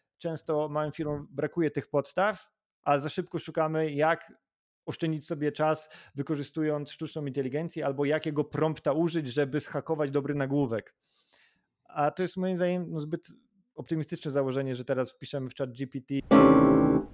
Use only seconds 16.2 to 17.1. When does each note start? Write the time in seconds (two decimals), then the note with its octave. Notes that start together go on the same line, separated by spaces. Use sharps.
16.31 D#2 C3 E3 A3 C#4 D5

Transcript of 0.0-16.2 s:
często małym firmom brakuje tych podstaw, a za szybko szukamy, jak oszczędzić sobie czas, wykorzystując sztuczną inteligencję, albo jakiego prompta użyć, żeby schakować dobry nagłówek. A to jest moim zdaniem no, zbyt optymistyczne założenie, że teraz wpiszemy w chat GPT